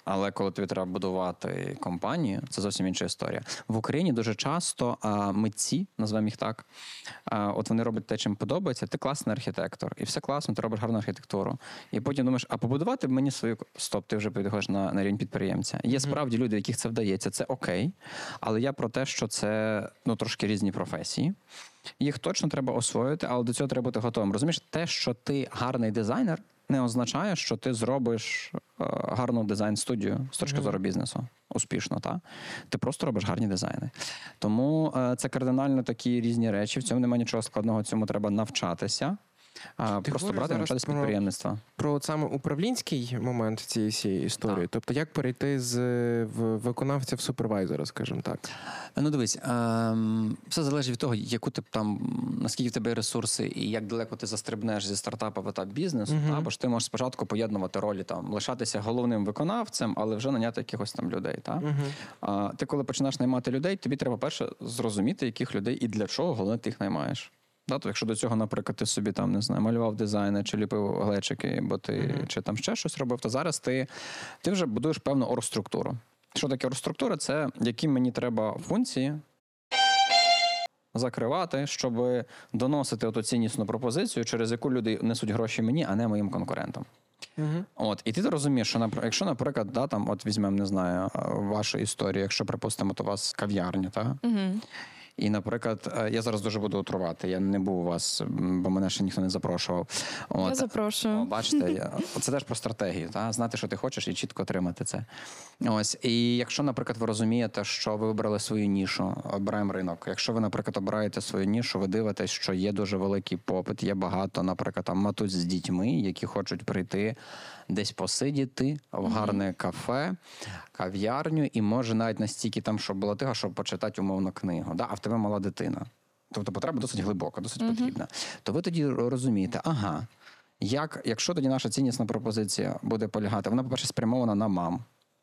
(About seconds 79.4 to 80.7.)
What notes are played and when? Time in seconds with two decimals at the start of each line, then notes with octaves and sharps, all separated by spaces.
79.71 G5
80.09 F5